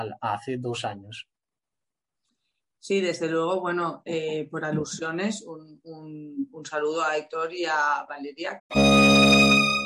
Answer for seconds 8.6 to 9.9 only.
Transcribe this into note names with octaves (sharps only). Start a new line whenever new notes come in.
C#2 D#6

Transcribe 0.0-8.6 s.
hace dos años. Sí, desde luego, bueno, eh, por alusiones, un, un, saludo a Héctor y a Valeria,